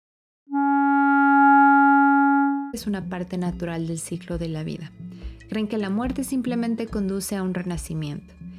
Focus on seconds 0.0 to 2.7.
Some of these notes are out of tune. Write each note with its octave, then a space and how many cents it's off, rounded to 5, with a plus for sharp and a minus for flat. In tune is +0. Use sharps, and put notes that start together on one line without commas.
C#4 +15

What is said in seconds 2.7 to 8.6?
es una parte natural del ciclo de la vida. Creen que la muerte simplemente conduce a un renacimiento.